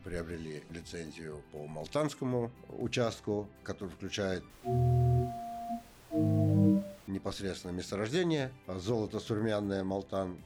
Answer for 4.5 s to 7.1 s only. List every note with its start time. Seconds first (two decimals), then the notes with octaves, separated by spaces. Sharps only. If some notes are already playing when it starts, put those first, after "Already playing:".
4.66 E2 B2 A#3
6.12 G#2 D#3 A3
6.50 G3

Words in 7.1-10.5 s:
непосредственно месторождение, золото сурмянное Малтан,